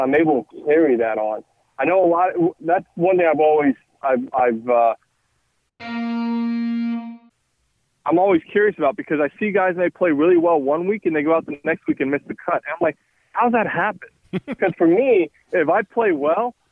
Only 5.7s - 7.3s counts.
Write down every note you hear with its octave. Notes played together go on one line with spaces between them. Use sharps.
A#3 F5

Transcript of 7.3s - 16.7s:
I'm always curious about because I see guys and they play really well one week and they go out the next week and miss the cut. And I'm like, how's that happen? because for me, if I play well,